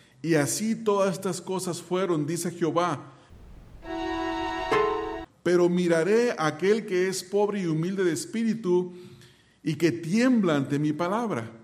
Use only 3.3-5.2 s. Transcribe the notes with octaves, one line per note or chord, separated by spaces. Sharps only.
E4 F#4 A#5
G#4 A4 C6